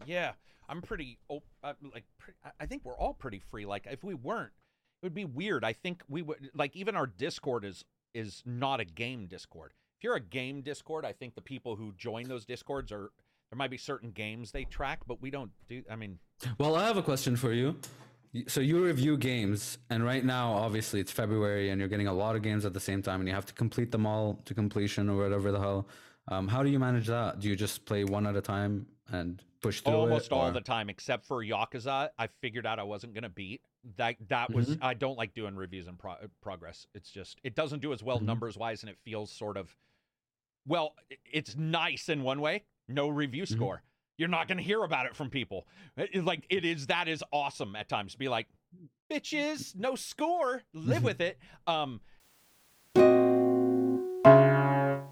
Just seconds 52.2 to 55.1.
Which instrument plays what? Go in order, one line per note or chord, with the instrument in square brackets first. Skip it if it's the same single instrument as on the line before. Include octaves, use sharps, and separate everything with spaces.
[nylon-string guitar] A#2 C4 D#5 [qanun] F#4
[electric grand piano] C#3 C#4 C6 [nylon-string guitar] D4 [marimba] E5